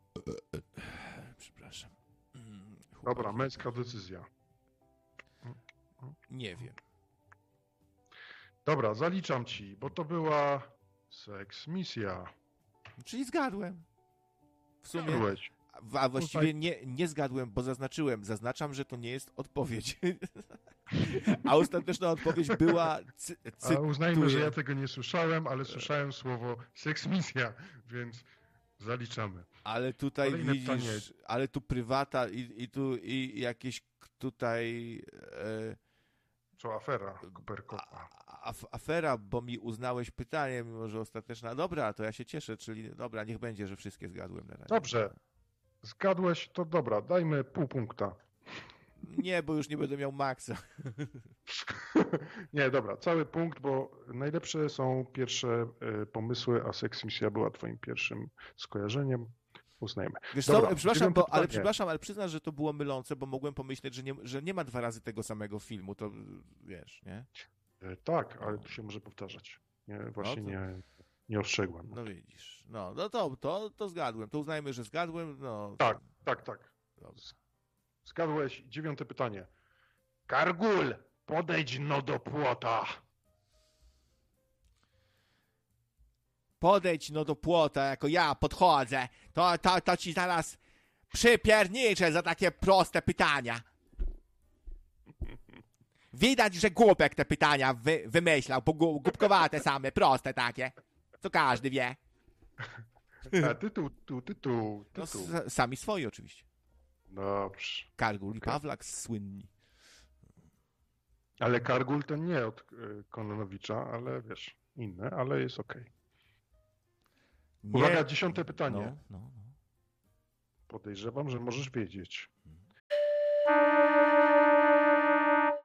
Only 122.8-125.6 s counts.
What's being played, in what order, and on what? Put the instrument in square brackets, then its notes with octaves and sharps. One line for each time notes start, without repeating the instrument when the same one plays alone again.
[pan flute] D5
[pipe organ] D4 D#4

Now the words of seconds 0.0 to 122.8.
Przepraszam. Mm, Dobra, męska decyzja. Nie wiem. Dobra, zaliczam ci, bo to była seks misja. Czyli zgadłem. W sumie... Byłeś. A właściwie nie, nie zgadłem, bo zaznaczyłem. Zaznaczam, że to nie jest odpowiedź. A ostateczna odpowiedź była. Cy, uznajmy, że ja tego nie słyszałem, ale słyszałem słowo seks misja, więc zaliczamy. Ale tutaj Kolejne widzisz, pytanie. ale tu prywata i, i tu i jakieś tutaj e, Co afera Koperkopa. af, afera, bo mi uznałeś pytanie, mimo że ostateczna. Dobra, to ja się cieszę, czyli dobra, niech będzie, że wszystkie zgadłem na razie. Dobrze. Zgadłeś, to dobra, dajmy pół punkta. Nie, bo już nie będę miał maksa. Nie, dobra, cały punkt, bo najlepsze są pierwsze e, pomysły, a seks misja była twoim pierwszym skojarzeniem. Uznajmy. Wiesz Dobra, co, przepraszam, bo, ale przepraszam, ale przyznasz, że to było mylące, bo mogłem pomyśleć, że nie, że nie ma dwa razy tego samego filmu, to wiesz, nie? E, Tak, ale to się może powtarzać. Nie, właśnie No to- nie, nie ostrzegłem. No widzisz. No, no to, to, to zgadłem. To uznajmy, że zgadłem. No, Tak, tak, tak. Dobrze. Zgadłeś. Dziewiąte pytanie. Kargul, podejdź no do płota. Podejdź no do płota, jako ja podchodzę. To, to, to ci zaraz przypierniczę za takie proste pytania. Widać, że głupek te pytania wy, wymyślał, bo gu- głupkowate same, proste takie. To każdy wie. A tytuł, tytuł, tytuł, No, tytuł. s- sami swoi oczywiście. Dobrze. Kargul i Okej. Pawlak słynni. Ale Kargul to nie od e, Kononowicza, ale wiesz. inne, ale jest ok. Nie- Uwaga, dziesiąte pytanie. No, no, no. Podejrzewam, że możesz wiedzieć.